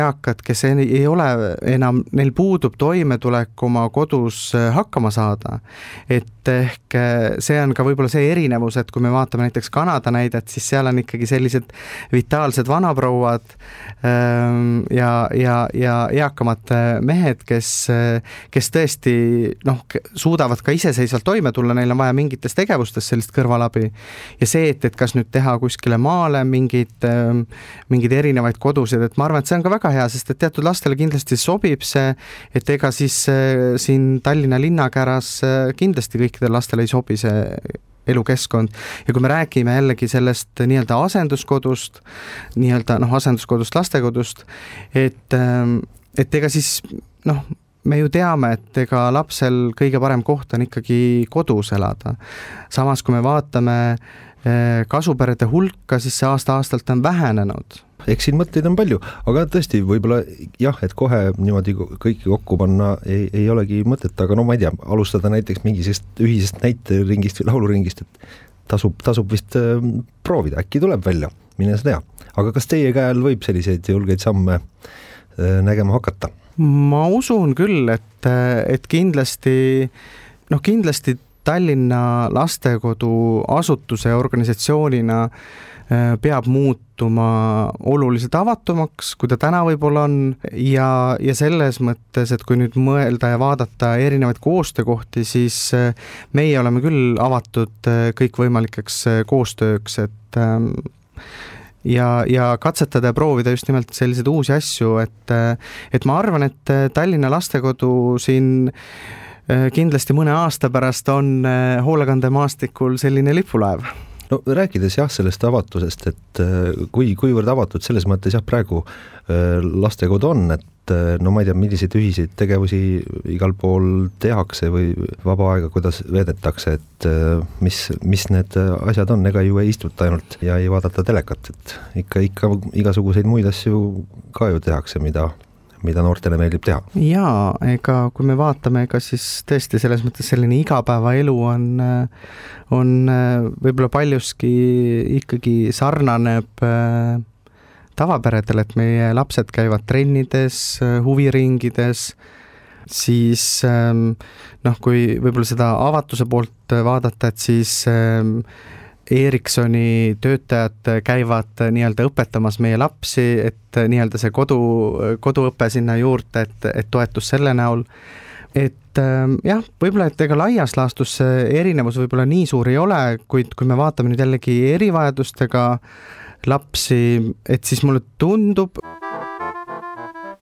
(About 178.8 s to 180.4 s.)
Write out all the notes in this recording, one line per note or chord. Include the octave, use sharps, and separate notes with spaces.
E2 E4
E4 G4
C3 E3 A3
E4 G4
E2 F4 A4
F4
C3 E3 A3 F4
F4
A#2 E4
E4
G3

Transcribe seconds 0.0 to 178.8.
eakad, kes ei, ole enam, neil puudub toimetulek oma kodus äh, hakkama saada. et ehk äh, see on ka võib-olla see erinevus, et kui me vaatame näiteks Kanada näidet, siis seal on ikkagi sellised vitaalsed vanaprouad ähm, ja, ja, ja eakamad mehed, kes, kes tõesti noh, suudavad ka iseseisvalt toime tulla, neil on vaja mingites tegevustes sellist kõrvalabi. ja see, et, et kas nüüd teha kuskile maale mingeid, ähm, mingeid erinevaid kodusid, et ma arvan, et see on ka väga hea, sest et teatud lastele kindlasti sobib see, et ega siis äh, siin Tallinna linnakäras äh, kindlasti kõikidele lastele ei sobi see elukeskkond ja kui me räägime jällegi sellest nii-öelda asenduskodust, nii-öelda noh, asenduskodust, lastekodust, et, ähm, et ega siis noh, me ju teame, et ega lapsel kõige parem koht on ikkagi kodus elada. samas, kui me vaatame eh, kasuperede hulka, siis see aasta-aastalt on vähenenud eks siin mõtteid on palju, aga tõesti, võib-olla jah, et kohe niimoodi kõiki kokku panna ei, ei olegi mõtet, aga no ma ei tea, alustada näiteks mingisugust ühisest näiteringist või lauluringist, et tasub, tasub vist äh, proovida, äkki tuleb välja, mine sa tea. aga kas teie käe all võib selliseid julgeid samme äh, nägema hakata? Ma usun küll, et, et kindlasti noh, kindlasti Tallinna lastekodu asutuse organisatsioonina äh, peab muutuma oluliselt avatumaks, kui ta täna võib-olla on ja, ja selles mõttes, et kui nüüd mõelda ja vaadata erinevaid koostöökohti, siis äh, meie oleme küll avatud äh, kõikvõimalikeks koostööks, et ähm, ja, ja katsetada ja proovida just nimelt selliseid uusi asju, et, et ma arvan, et Tallinna lastekodu siin äh, kindlasti mõne aasta pärast on äh, hoolekandemaastikul selline lipulaev no rääkides jah, sellest avatusest, et äh, kui, kuivõrd avatud selles mõttes jah, praegu lastekodu on, et eh, no ma ei tea, milliseid ühiseid tegevusi igal pool tehakse või vaba aega, kuidas veedetakse, et mis, mis need asjad on, ega ju ei istuta ainult ja ei vaadata telekat, et ikka, ikka igasuguseid muid asju ka ju tehakse, mida mida noortele meeldib teha. jaa, ega kui me vaatame, ega siis tõesti selles mõttes selline igapäevaelu on, on võib-olla paljuski ikkagi sarnaneb äh, tavaperedel, et meie lapsed käivad trennides, huviringides, siis ähm, noh, kui võib-olla seda avatuse poolt vaadata, et siis ähm, Ericssoni töötajad käivad nii-öelda õpetamas meie lapsi, et nii-öelda see kodu, koduõpe sinna juurde, et, et toetus selle näol. Et ähm, jah, võib-olla, et ega laias laastus see erinevus võib-olla nii suur ei ole, kuid kui me vaatame nüüd jällegi erivajadustega lapsi, et siis mulle tundub,